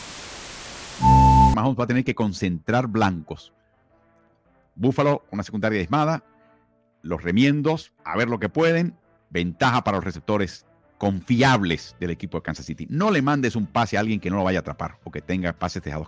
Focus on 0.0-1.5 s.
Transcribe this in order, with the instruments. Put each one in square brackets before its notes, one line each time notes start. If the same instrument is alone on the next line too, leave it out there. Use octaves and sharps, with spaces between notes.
[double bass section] C2 [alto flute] A5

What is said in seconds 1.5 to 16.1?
Mahomes va a tener que concentrar blancos. Buffalo, una secundaria desmada, los remiendos, a ver lo que pueden. Ventaja para los receptores confiables del equipo de Kansas City. No le mandes un pase a alguien que no lo vaya a atrapar o que tenga pases dejados